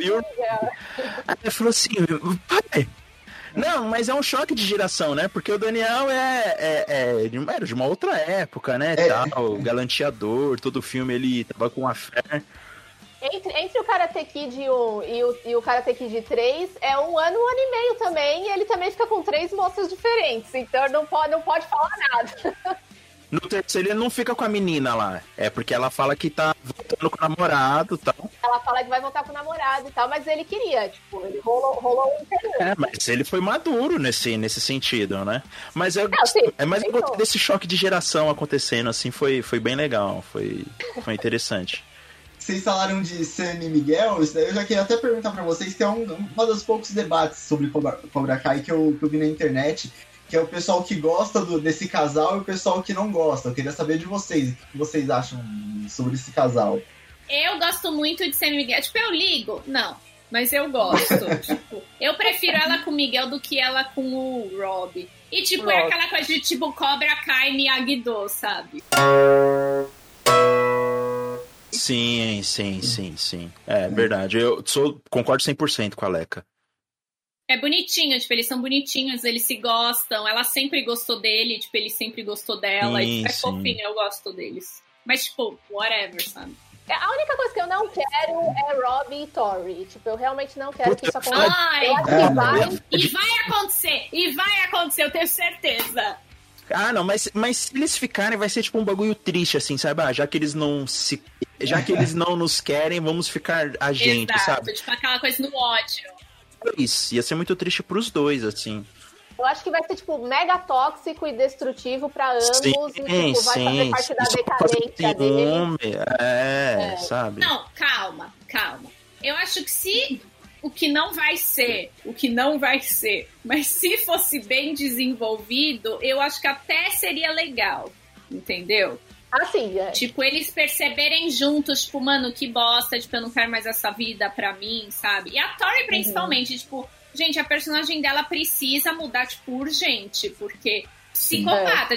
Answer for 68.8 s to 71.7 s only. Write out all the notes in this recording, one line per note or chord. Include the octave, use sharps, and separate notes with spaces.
C#3 F5
B2 B4 E5